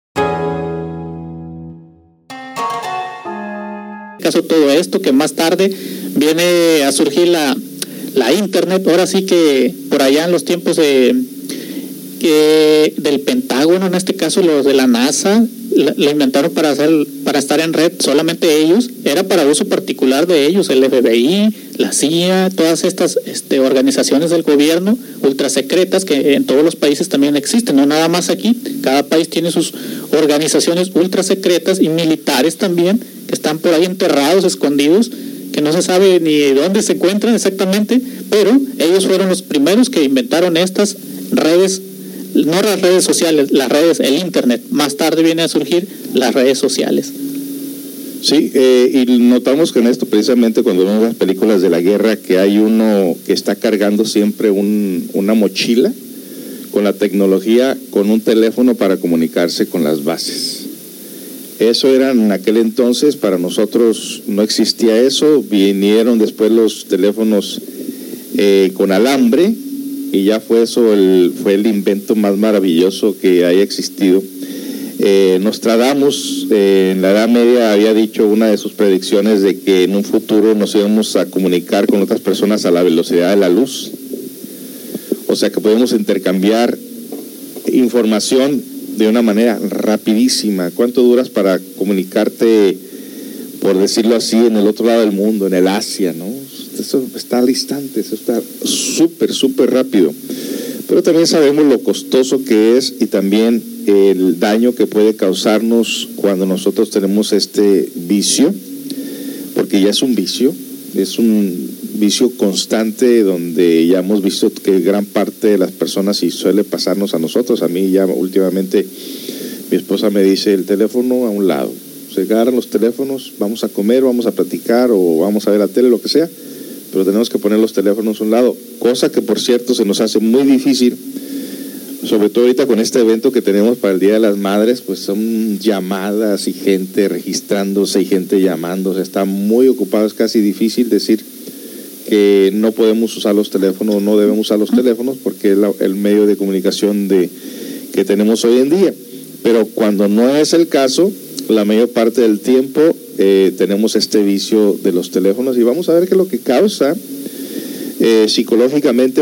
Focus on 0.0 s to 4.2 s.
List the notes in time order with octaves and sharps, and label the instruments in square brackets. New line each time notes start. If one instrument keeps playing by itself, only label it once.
[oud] E2 C#4 G#4
[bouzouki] C4
F#3 G#3 A#3
D#3 A#3
F#4 C5 A5
[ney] G#3 [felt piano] F4 [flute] G#4 [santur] A5 D#6